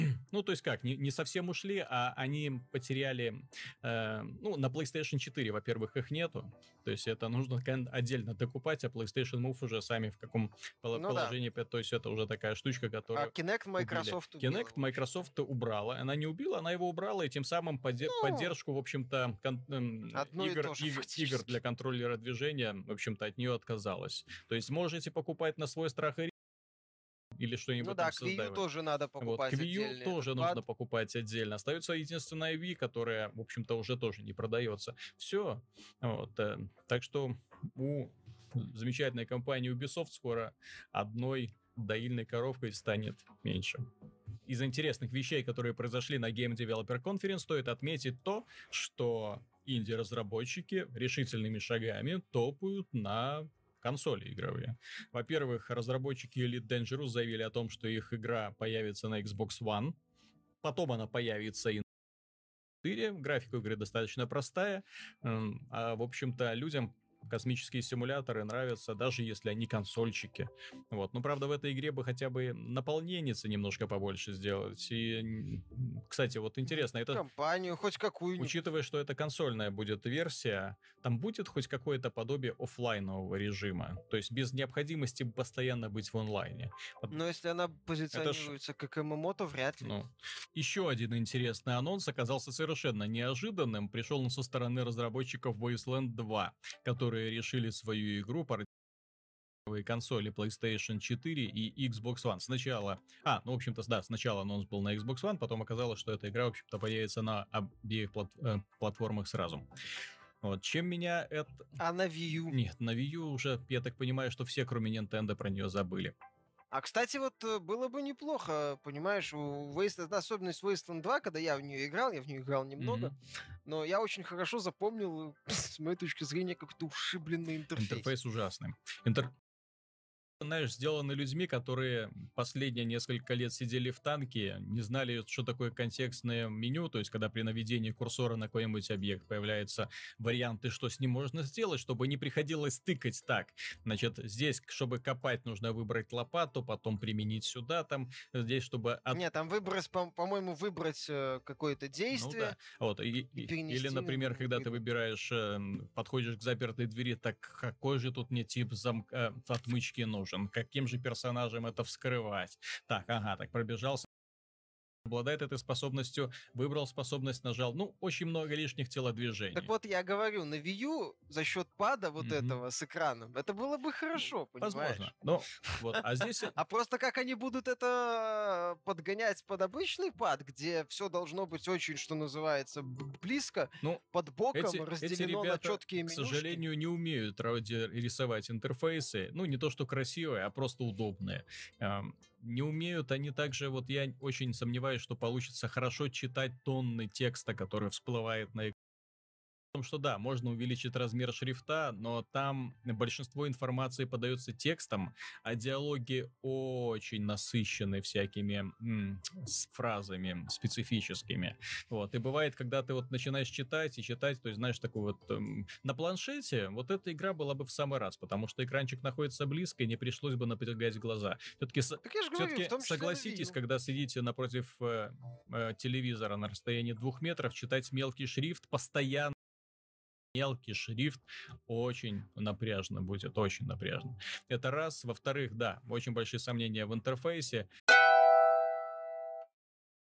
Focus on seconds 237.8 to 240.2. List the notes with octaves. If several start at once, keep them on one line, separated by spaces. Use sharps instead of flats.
B4 E5 F#5 G5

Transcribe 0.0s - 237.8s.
Ну, то есть как, не, не совсем ушли, а они потеряли... Э, ну, на PlayStation 4, во-первых, их нету. То есть это нужно отдельно докупать, а PlayStation Move уже сами в каком ну, положении... Да. То есть это уже такая штучка, которая... А Kinect Microsoft убила. Kinect Microsoft убрала. Она не убила, она его убрала, и тем самым подде- ну, поддержку, в общем-то, кон- э, игр, игр, игр для контроллера движения, в общем-то, от нее отказалась. То есть можете покупать на свой страх и или что-нибудь Ну да, к Wii U тоже надо покупать вот, к Wii U тоже нужно пад. покупать отдельно. Остается единственная Wii, которая, в общем-то, уже тоже не продается. Все. Вот. Э, так что у замечательной компании Ubisoft скоро одной доильной коровкой станет меньше. Из интересных вещей, которые произошли на Game Developer Conference, стоит отметить то, что инди-разработчики решительными шагами топают на консоли игровые. Во-первых, разработчики Elite Dangerous заявили о том, что их игра появится на Xbox One. Потом она появится и на 4. Графика игры достаточно простая. А, в общем-то, людям космические симуляторы нравятся, даже если они консольчики. Вот. Но, правда, в этой игре бы хотя бы наполненницы немножко побольше сделать. И, кстати, вот интересно, это... Компанию хоть какую-нибудь. Учитывая, что это консольная будет версия, там будет хоть какое-то подобие офлайнового режима. То есть без необходимости постоянно быть в онлайне. Но если она позиционируется ж... как ММО, то вряд ли. Ну. Еще один интересный анонс оказался совершенно неожиданным. Пришел он со стороны разработчиков Wasteland 2, который которые решили свою игру консоли PlayStation 4 и Xbox One. Сначала... А, ну, в общем-то, да, сначала анонс был на Xbox One, потом оказалось, что эта игра, в общем-то, появится на обеих плат... э, платформах сразу. Вот, чем меня это... А на Wii U? Нет, на Wii U уже, я так понимаю, что все, кроме Nintendo, про нее забыли. А, кстати, вот э, было бы неплохо, понимаешь, у Wasteland, особенность Wasteland 2, когда я в нее играл, я в нее играл немного, mm-hmm. но я очень хорошо запомнил, с моей точки зрения, как-то ушибленный интерфейс. Интерфейс ужасный. Интер знаешь, сделаны людьми, которые последние несколько лет сидели в танке, не знали, что такое контекстное меню, то есть когда при наведении курсора на какой-нибудь объект появляются варианты, что с ним можно сделать, чтобы не приходилось тыкать так. Значит, здесь, чтобы копать, нужно выбрать лопату, потом применить сюда, там, здесь, чтобы... От... Нет, там выбрать, по- по-моему, выбрать э, какое-то действие. Ну, да. вот, и, и или, например, когда ты выбираешь, э, подходишь к запертой двери, так какой же тут мне тип замка, э, отмычки нужен? Нужен, каким же персонажем это вскрывать. Так, ага, так пробежался обладает этой способностью, выбрал способность, нажал. Ну, очень много лишних телодвижений. Так вот, я говорю, на Wii U за счет пада вот mm-hmm. этого с экраном, это было бы хорошо, понимаешь? Возможно. Но, вот, а здесь... А просто как они будут это подгонять под обычный пад, где все должно быть очень, что называется, близко, ну, под боком, эти, разделено на четкие менюшки. к сожалению, не умеют рисовать интерфейсы. Ну, не то, что красивые, а просто удобные. Не умеют они также, вот я очень сомневаюсь, что получится хорошо читать тонны текста, который всплывает на том, что да, можно увеличить размер шрифта, но там большинство информации подается текстом, а диалоги очень насыщены всякими м- с фразами специфическими. Вот. И бывает, когда ты вот начинаешь читать и читать, то есть, знаешь, такой вот эм, на планшете, вот эта игра была бы в самый раз, потому что экранчик находится близко, и не пришлось бы напрягать глаза. Все-таки, все-таки согласитесь, когда сидите напротив э, э, телевизора на расстоянии двух метров, читать мелкий шрифт постоянно мелкий шрифт очень напряжно будет, очень напряжно. Это раз. Во-вторых, да, очень большие сомнения в интерфейсе.